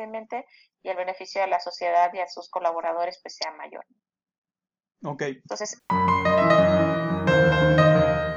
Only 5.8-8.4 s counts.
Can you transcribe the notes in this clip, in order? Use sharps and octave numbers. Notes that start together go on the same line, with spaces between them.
F#2 B5
F#2 C6
F#2 D#5
E3 E5
D#5
F#2
E3
E3
F#2
D#2 C5
D#2
C5
D#3
D#2 D#5
D#2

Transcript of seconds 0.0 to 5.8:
ambiente y el beneficio a la sociedad y a sus colaboradores pues sea mayor. Okay. Entonces,